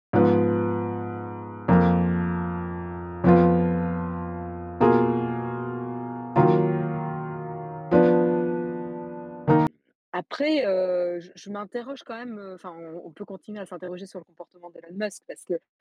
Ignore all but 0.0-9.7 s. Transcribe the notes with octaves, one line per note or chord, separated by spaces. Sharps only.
G#2 F3 B3
F2 F3 A#3
F2 F3 B3 F4
B2 A#3 F4 G#4
D#3 F#3 A#3 F4
F3 B3 D4
D#3 A#3 D#4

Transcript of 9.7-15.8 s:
Après, euh, je, je m'interroge quand même, euh, enfin, on, on peut continuer à s'interroger sur le comportement d'Elon Musk parce que